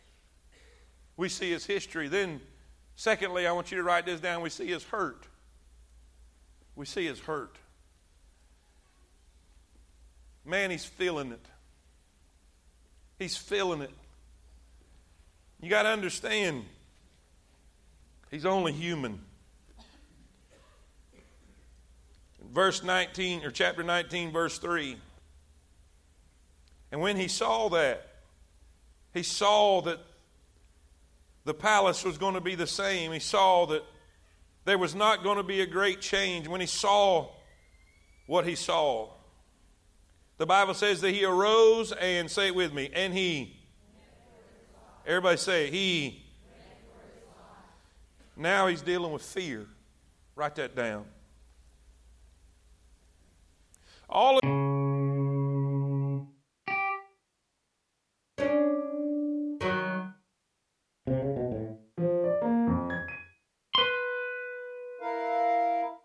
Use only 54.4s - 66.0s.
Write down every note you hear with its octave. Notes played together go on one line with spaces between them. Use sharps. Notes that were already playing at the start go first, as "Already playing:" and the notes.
C#3
G4
C#4 D4
D#3 F#3
C3
C#3
B2
A2
F3
D5
A#3
F2
G#6
D#7
B4 C6
E4 A#4 F5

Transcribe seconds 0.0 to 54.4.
We see his history. Then, secondly, I want you to write this down. We see his hurt we see his hurt. Man, he's feeling it. He's feeling it. You got to understand, he's only human. Verse 19, or chapter 19, verse 3. And when he saw that, he saw that the palace was going to be the same. He saw that there was not going to be a great change when he saw what he saw. The Bible says that he arose and say it with me, and he. Everybody say he. Now he's dealing with fear. Write that down. All